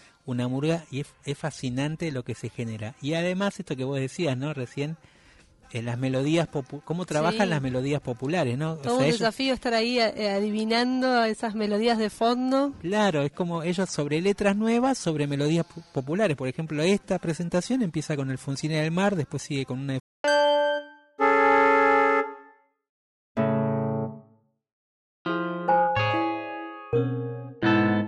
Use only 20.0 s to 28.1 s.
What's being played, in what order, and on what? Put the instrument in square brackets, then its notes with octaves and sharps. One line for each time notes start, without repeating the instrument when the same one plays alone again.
[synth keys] D4 G6
[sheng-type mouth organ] C#4 G#4 A4
[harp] A2 C#3
[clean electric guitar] F3 [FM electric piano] E4 G#4
[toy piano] C5 G#5 A#5
[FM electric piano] A2 [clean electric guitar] G#4 C#5
[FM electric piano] E4 D5
[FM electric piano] B2 C4 C#4 [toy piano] A#4
[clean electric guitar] G#2 B3 A4 [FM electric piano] B2 [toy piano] E4